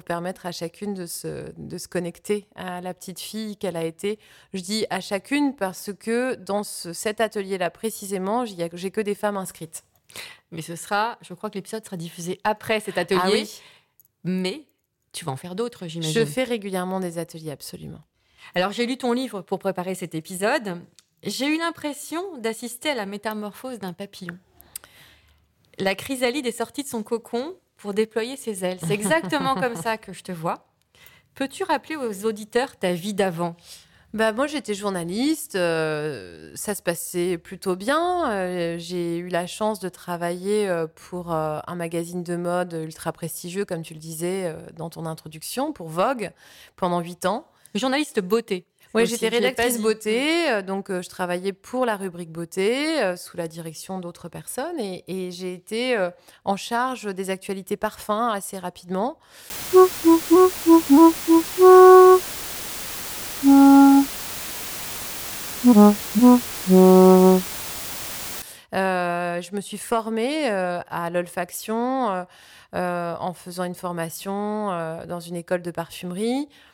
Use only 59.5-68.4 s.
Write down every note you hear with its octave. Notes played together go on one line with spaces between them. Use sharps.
F#4
E4
E4
F#4
E4
C#4
E4
E4
F#4
C#4
B3
G#3
G#3
B3
F#3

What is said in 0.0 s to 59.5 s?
permettre à chacune de se, de se connecter à la petite fille qu'elle a été. Je dis à chacune parce que dans ce- cet atelier-là précisément, j'ai que des femmes inscrites. Mais ce sera, je crois que l'épisode sera diffusé après cet atelier. Ah oui, Mais tu vas en faire d'autres, j'imagine. je fais régulièrement des ateliers, absolument. Alors j'ai lu ton livre pour préparer cet épisode. J'ai eu l'impression d'assister à la métamorphose d'un papillon. La chrysalide est sortie de son cocon pour déployer ses ailes. C'est exactement comme ça que je te vois. Peux-tu rappeler aux auditeurs ta vie d'avant? Bah moi j'étais journaliste, euh, ça se passait plutôt bien. Euh, j'ai eu la chance de travailler euh, pour un magazine de mode ultra prestigieux, comme tu le disais dans ton introduction, pour Vogue pendant huit ans. Journaliste beauté. Oui, j'étais rédactrice beauté, euh, donc euh, je travaillais pour la rubrique beauté euh, sous la direction d'autres personnes et, et j'ai été euh, en charge des actualités parfums assez rapidement.